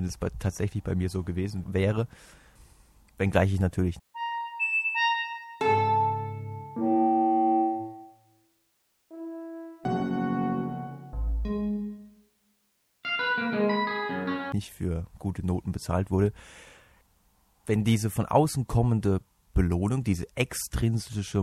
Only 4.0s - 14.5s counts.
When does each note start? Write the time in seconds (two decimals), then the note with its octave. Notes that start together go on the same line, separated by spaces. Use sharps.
4.14 A#5
4.59 E7
4.94 A#5
5.61 G#2 C#3 A4
6.76 A2 A#3 E4
9.11 E4
9.85 F#1 C#3 F3 B3 F#4 F#5
11.13 A1
11.45 G#3
13.05 F5
13.19 B4
13.38 A#3
13.53 G#3
13.69 B5
13.87 G#4
14.09 F#2
14.27 C#4